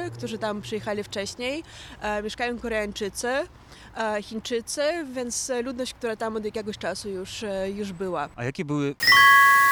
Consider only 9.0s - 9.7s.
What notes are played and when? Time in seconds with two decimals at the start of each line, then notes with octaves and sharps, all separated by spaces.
9.03 A#6
9.07 B6
9.12 C#6
9.17 G#6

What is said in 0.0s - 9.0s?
którzy tam przyjechali wcześniej. Mieszkają Koreańczycy. Chińczycy, więc ludność, która tam od jakiegoś czasu już, już była. A jakie były